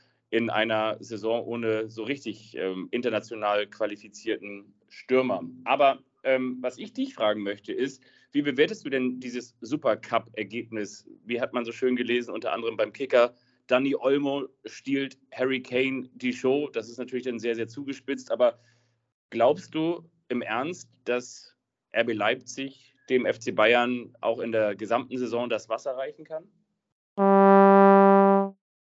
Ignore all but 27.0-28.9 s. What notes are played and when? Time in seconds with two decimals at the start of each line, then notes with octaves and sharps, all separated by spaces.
27.19 G3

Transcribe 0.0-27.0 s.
in einer Saison ohne so richtig ähm, international qualifizierten Stürmer. Aber ähm, was ich dich fragen möchte, ist, wie bewertest du denn dieses Supercup-Ergebnis? Wie hat man so schön gelesen, unter anderem beim Kicker, Danny Olmo stiehlt Harry Kane die Show. Das ist natürlich dann sehr, sehr zugespitzt. Aber glaubst du im Ernst, dass RB Leipzig dem FC Bayern auch in der gesamten Saison das Wasser reichen kann?